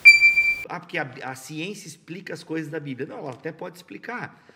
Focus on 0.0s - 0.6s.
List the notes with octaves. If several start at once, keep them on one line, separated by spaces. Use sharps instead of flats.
D7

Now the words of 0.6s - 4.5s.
Ah, porque a, a ciência explica as coisas da Bíblia. Não, ela até pode explicar.